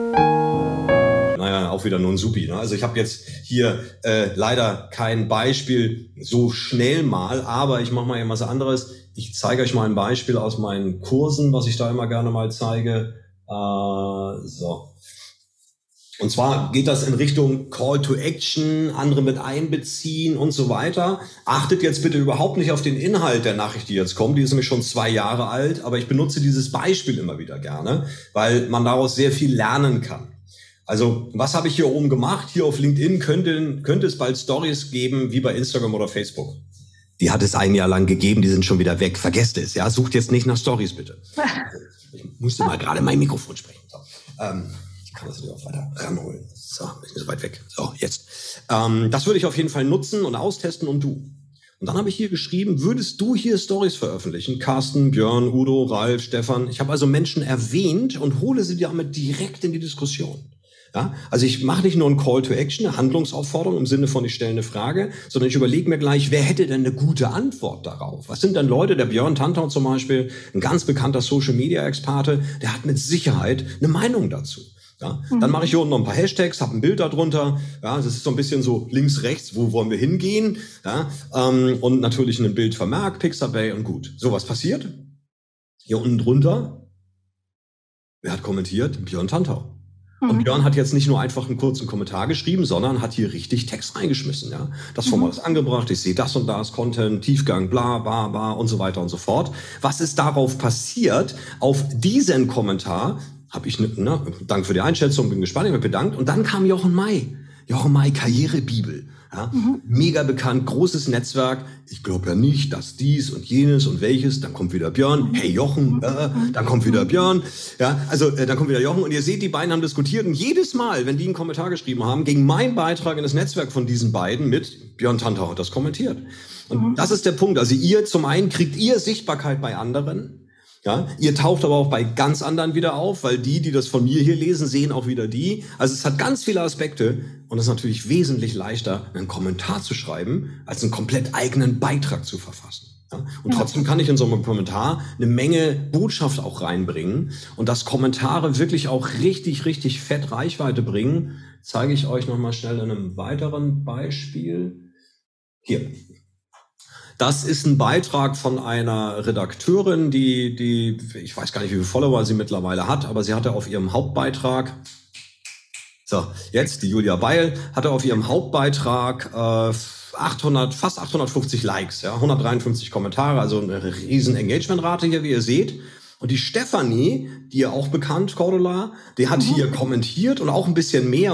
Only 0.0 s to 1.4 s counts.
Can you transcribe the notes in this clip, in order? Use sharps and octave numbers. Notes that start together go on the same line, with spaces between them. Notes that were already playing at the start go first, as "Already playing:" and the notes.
Already playing: A#3
G5
D#3 G#5
F1
A#1 C#5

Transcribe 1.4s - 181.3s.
Naja, auch wieder nur ein Supi. Ne? Also ich habe jetzt hier äh, leider kein Beispiel so schnell mal, aber ich mache mal etwas anderes. Ich zeige euch mal ein Beispiel aus meinen Kursen, was ich da immer gerne mal zeige. Äh, so. Und zwar geht das in Richtung Call to Action, andere mit einbeziehen und so weiter. Achtet jetzt bitte überhaupt nicht auf den Inhalt der Nachricht, die jetzt kommt. Die ist nämlich schon zwei Jahre alt, aber ich benutze dieses Beispiel immer wieder gerne, weil man daraus sehr viel lernen kann. Also, was habe ich hier oben gemacht? Hier auf LinkedIn könnte, könnte es bald Stories geben, wie bei Instagram oder Facebook. Die hat es ein Jahr lang gegeben, die sind schon wieder weg. Vergesst es, ja. Sucht jetzt nicht nach Stories, bitte. Ich musste mal gerade mein Mikrofon sprechen. So. Ähm, ich kann das wieder auch weiter ranholen. So, bin so weit weg. So, jetzt. Ähm, das würde ich auf jeden Fall nutzen und austesten und du. Und dann habe ich hier geschrieben, würdest du hier Stories veröffentlichen? Carsten, Björn, Udo, Ralf, Stefan. Ich habe also Menschen erwähnt und hole sie damit direkt in die Diskussion. Ja? Also ich mache nicht nur ein Call to Action, eine Handlungsaufforderung im Sinne von ich stelle eine Frage, sondern ich überlege mir gleich, wer hätte denn eine gute Antwort darauf? Was sind denn Leute, der Björn Tantau zum Beispiel, ein ganz bekannter Social Media Experte, der hat mit Sicherheit eine Meinung dazu. Ja, mhm. Dann mache ich hier unten noch ein paar Hashtags, habe ein Bild darunter. Ja, das ist so ein bisschen so links, rechts, wo wollen wir hingehen? Ja, ähm, und natürlich ein Bild vermerkt, Pixabay und gut. So, was passiert? Hier unten drunter, wer hat kommentiert? Björn Tantau. Und mhm. Björn hat jetzt nicht nur einfach einen kurzen Kommentar geschrieben, sondern hat hier richtig Text reingeschmissen. Ja, das Format mhm. ist angebracht. Ich sehe das und das, Content, Tiefgang, bla, bla, bla und so weiter und so fort. Was ist darauf passiert? Auf diesen Kommentar habe ich, ne, ne, Dank für die Einschätzung, bin gespannt, ich bin bedankt. Und dann kam Jochen May. Jochen May, Karrierebibel. Ja, mhm. Mega bekannt, großes Netzwerk. Ich glaube ja nicht, dass dies und jenes und welches. Dann kommt wieder Björn. Hey Jochen, äh, dann kommt wieder Björn. Ja, also äh, dann kommt wieder Jochen. Und ihr seht, die beiden haben diskutiert. Und jedes Mal, wenn die einen Kommentar geschrieben haben, ging mein Beitrag in das Netzwerk von diesen beiden mit Björn Tantau hat das kommentiert. Und mhm. das ist der Punkt. Also ihr zum einen kriegt ihr Sichtbarkeit bei anderen. Ja, ihr taucht aber auch bei ganz anderen wieder auf, weil die, die das von mir hier lesen, sehen auch wieder die. Also es hat ganz viele Aspekte und es ist natürlich wesentlich leichter, einen Kommentar zu schreiben, als einen komplett eigenen Beitrag zu verfassen. Ja? Und trotzdem kann ich in so einem Kommentar eine Menge Botschaft auch reinbringen und dass Kommentare wirklich auch richtig, richtig fett Reichweite bringen, zeige ich euch nochmal schnell in einem weiteren Beispiel. Hier, das ist ein Beitrag von einer Redakteurin, die, die, ich weiß gar nicht, wie viele Follower sie mittlerweile hat, aber sie hatte auf ihrem Hauptbeitrag, so, jetzt die Julia Beil, hatte auf ihrem Hauptbeitrag äh, 800, fast 850 Likes, ja, 153 Kommentare, also eine riesen Engagementrate hier, wie ihr seht. Und die Stefanie, die ja auch bekannt, Cordula, die hat mhm. hier kommentiert und auch ein bisschen mehr.